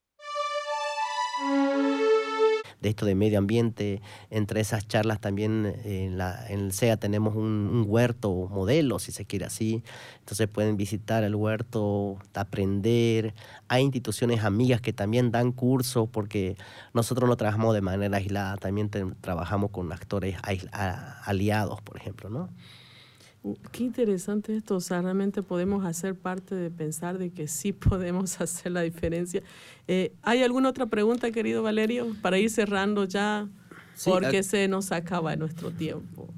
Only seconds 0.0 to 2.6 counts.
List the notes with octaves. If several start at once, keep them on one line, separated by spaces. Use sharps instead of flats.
D5
A5
B5
C#4
A4
A4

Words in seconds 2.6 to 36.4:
de esto de medio ambiente. Entre esas charlas también en, la, en el CEA tenemos un, huerto modelo, si se quiere así. Entonces pueden visitar el huerto, aprender. Hay instituciones amigas que también dan cursos porque nosotros no trabajamos de manera aislada, también trabajamos con actores aliados, por ejemplo, ¿no? Uh, Qué interesante esto, o sea, realmente podemos hacer parte de pensar de que sí podemos hacer la diferencia. Eh, ¿Hay alguna otra pregunta, querido Valerio, para ir cerrando ya? Sí, Porque se nos acaba nuestro tiempo.